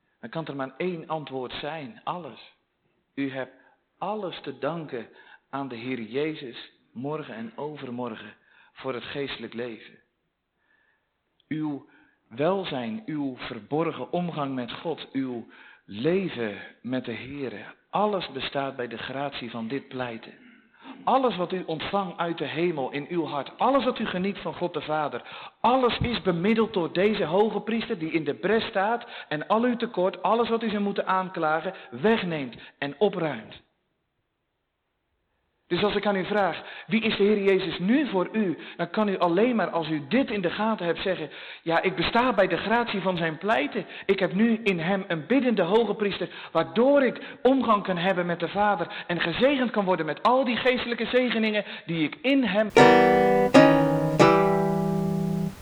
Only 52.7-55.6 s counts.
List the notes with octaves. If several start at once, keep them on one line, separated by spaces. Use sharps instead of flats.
E3 G3 B3 A#4
D#3 E3 C#4 D#4
E3 G3 E4 G4 B4